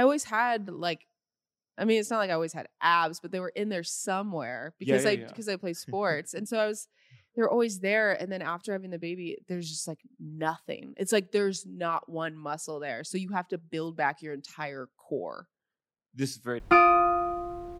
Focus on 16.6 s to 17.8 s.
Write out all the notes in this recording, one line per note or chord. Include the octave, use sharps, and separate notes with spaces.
F4 D#6 F6 D7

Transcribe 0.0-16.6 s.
always had like i mean it's not like i always had abs but they were in there somewhere because yeah, i yeah. because i play sports and so i was they're always there and then after having the baby there's just like nothing it's like there's not one muscle there so you have to build back your entire core This is very